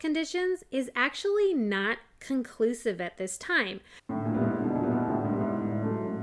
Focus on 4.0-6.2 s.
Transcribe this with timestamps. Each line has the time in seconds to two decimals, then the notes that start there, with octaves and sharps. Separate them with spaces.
4.09 A2 D3
4.25 A#2
4.34 G3 B3 E4
4.42 G#2
4.58 D3
4.64 B2
4.75 A#2
4.83 G3 B3 E4
4.91 B2
5.08 A2 D3
5.24 G#2
5.32 G3 B3 E4
5.41 G#2
5.56 A2
5.81 F#3 A3 C#4
6.06 A2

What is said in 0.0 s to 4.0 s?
conditions is actually not conclusive at this time.